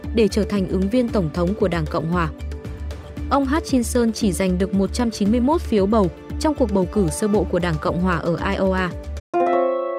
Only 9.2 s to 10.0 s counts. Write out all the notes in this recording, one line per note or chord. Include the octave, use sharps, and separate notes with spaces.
F4
C4
E5
C#5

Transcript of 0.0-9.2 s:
để trở thành ứng viên tổng thống của Đảng Cộng Hòa. Ông Hutchinson chỉ giành được 191 phiếu bầu trong cuộc bầu cử sơ bộ của Đảng Cộng Hòa ở Iowa.